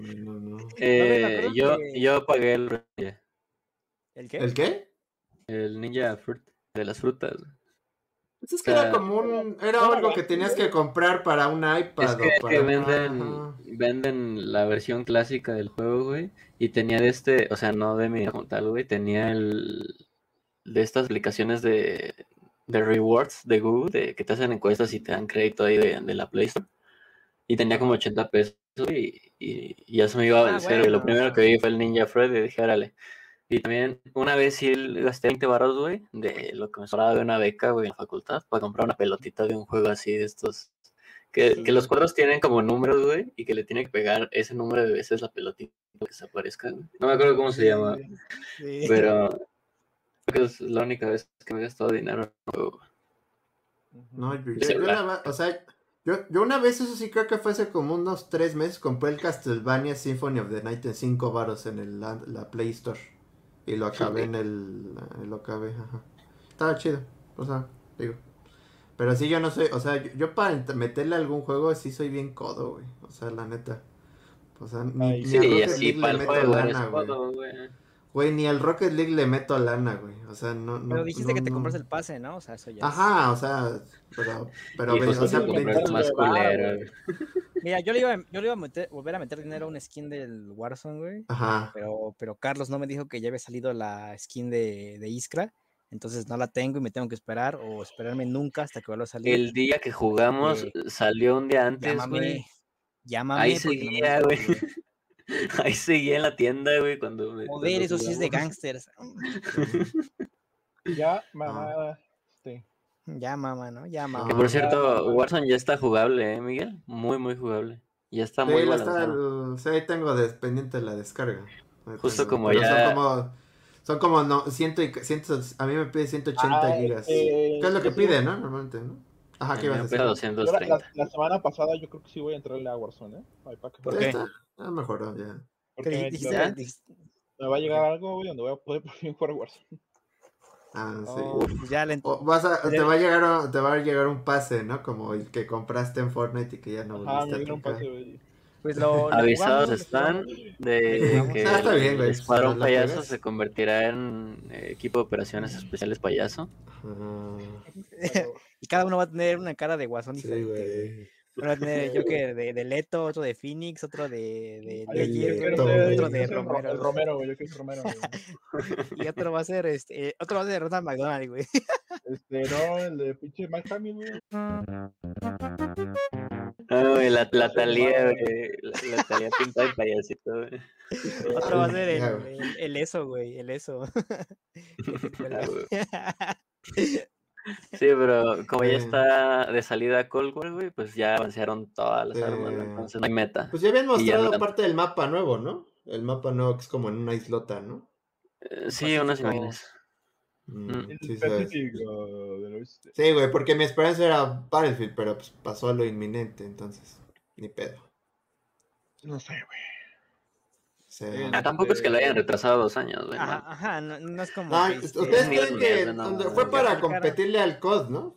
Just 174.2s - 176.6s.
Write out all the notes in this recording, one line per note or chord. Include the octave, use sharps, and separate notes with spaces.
G#3
F2
G#2
G2
F2
G#2
G2 A#3
F2 C4
F2 D#4
G2 G4
C#5
G#2 C3
G2 A#2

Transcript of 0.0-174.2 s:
No, no. Eh, yo, que- yo pagué el, ¿El qué? ¿El qué? el Ninja Fruit de las frutas. güey. Pues es que O sea, era como un. Era algo que tenías que comprar para un iPad Es que, o para. que venden, Ajá. venden la versión clásica del juego, güey. Y tenía de este, o sea, no de mi como tal, güey. Tenía el de estas aplicaciones de, de rewards de Google, de que te hacen encuestas y te dan crédito ahí de, de la Play Store. Y tenía como 80 pesos y, y- y ya se me iba Ah, del cero. Y lo primero que vi fue el Ninja Fred y dije, órale. Y también una vez sí gasté 20 baros, güey, de lo que me sobraba de una beca, güey, en la facultad, para comprar una pelotita de un juego así de estos. Que, que los cuadros tienen como números, güey, y que le tiene que pegar ese número de veces la pelotita que se aparezca. güey. No me acuerdo cómo se llama, Sí. pero creo que es la única vez que me he gastado dinero en un juego. No, yo, yo- yo celular. una vez- o sea, yo, yo una vez, eso sí creo que fue hace como unos tres meses, compré el Castlevania Symphony of the Night en 5 varos en el, la, la Play Store. Y lo acabé en el, lo acabé, ajá. Estaba chido, o sea, digo. Pero sí, yo no soy, o sea, yo, yo para meterle a algún juego sí soy bien codo, güey. O sea, la neta. O sea, ni, Ay, ni Sí, a y Rocket así League para le el meto lana, güey. Güey. Güey, ni al Rocket League le meto lana, güey. O sea, no, no. Pero dijiste no, que te no. compras el pase, ¿no? O sea, eso ya. es- Ajá, o sea, pero, pero, Y ve, justo o sea, te más culero, güey. güey. Mira, yo le iba, yo le iba a meter, volver a meter dinero a una skin del Warzone, güey. ajá. Pero, pero Carlos no me dijo que ya había salido la skin de, de Iskra. Entonces no la tengo y me tengo que esperar o esperarme nunca hasta que vuelva a salir. El día que jugamos Eh, salió un día antes, Llámame. güey. Llámame. Ahí no seguía, dejas güey. Ahí seguía en la tienda, güey, cuando... me- Joder, eso sí es de gangsters. Ya, mamá. Este. Ya, mamá, ¿no? Ya, mamá. Que por Ah, cierto, Warzone ya está jugable, ¿eh, Miguel? Muy, muy jugable. Ya está Sí, muy está, sí, ahí tengo de- pendiente la descarga. Ahí Justo tengo, como pero ya- Son como, son como no, ciento y, ciento, a mí me pide 180 Ah, gigas. eh, ¿Qué es lo que sí. pide, no? Normalmente, ¿no? Ajá, ¿qué ibas a decir? La, la- 230. la semana pasada yo creo que sí voy a entrarle a Warzone, ¿eh? Ay, pa' que- ¿Por qué? está, ya mejoró, ya. porque ¿Qué me- va a llegar algo, güey, donde voy a poder por fin jugar Warzone. Ah, sí. Oh, ya le O vas a- te, va a llegar, te va a llegar un pase, ¿no? Como el que compraste en Fortnite y que ya no volviste me a dieron un tocar. pase. Pues lo, lo Avisados jugamos, están de que Ah, está bien, güey, el escuadrón payaso se convertirá en eh, equipo de operaciones especiales payaso. Y cada uno va a tener una cara de guasón sí, diferente. güey. Uno va a tener yo que de, de Leto, otro de Phoenix, otro de, de Ledger, otro yo de Romero. Romero, güey. Yo quiero ser Romero, güey. Y otro va a ser este, eh, otro va a ser Ronald McDonald, güey. Este, no, el de pinche Mike Hamill, güey.